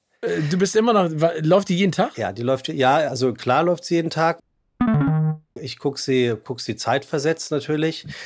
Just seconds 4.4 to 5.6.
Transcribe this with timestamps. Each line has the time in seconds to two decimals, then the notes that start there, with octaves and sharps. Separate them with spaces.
4.81 B3
4.87 A3
4.94 D3
5.01 C#4
5.07 D#3